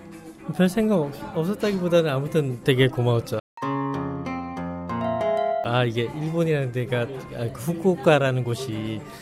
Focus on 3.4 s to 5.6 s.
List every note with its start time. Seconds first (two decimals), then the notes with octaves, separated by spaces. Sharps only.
3.57 A#5
3.62 C#3 C6
3.94 F2
4.26 C4
4.57 F2
4.89 A#2 C6
5.01 E5
5.04 F5
5.21 G#3 E5
5.37 F5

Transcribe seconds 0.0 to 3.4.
별 생각 없, 없었다기보다는 아무튼 되게 고마웠죠.